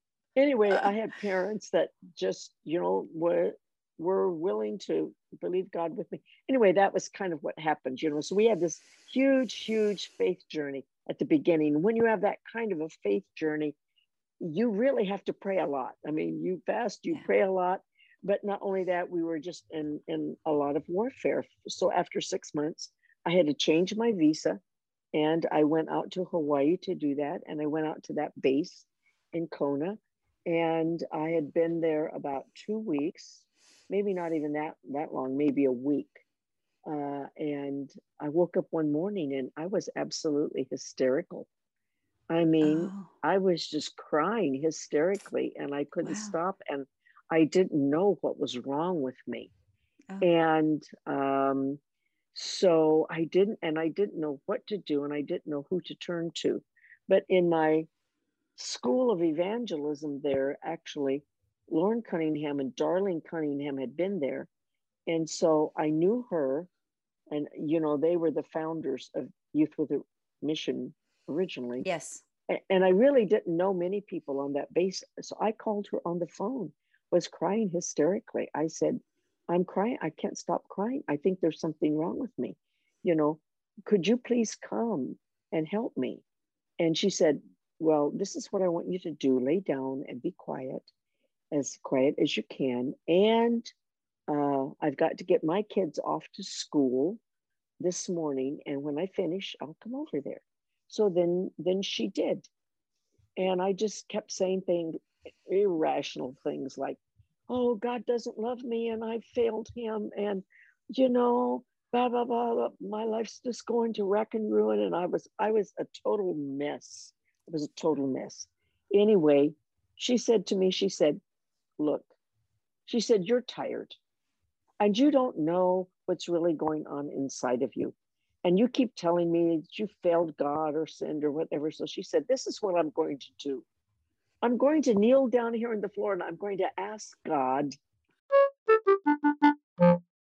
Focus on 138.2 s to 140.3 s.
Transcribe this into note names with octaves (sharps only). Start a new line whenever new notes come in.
C#5
A4
G4
D4
D4
D4
F3